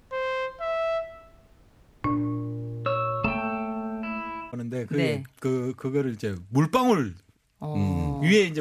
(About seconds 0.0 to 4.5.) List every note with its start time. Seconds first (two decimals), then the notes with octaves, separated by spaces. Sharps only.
0.12 C5
0.60 E5
2.04 A#2 D4
2.86 C#5 E6
3.24 A3 A#3 A4 G5
4.03 E4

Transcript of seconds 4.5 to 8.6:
하는데 그게 네. 그 그거를 이제 물방울 어. 위에 이제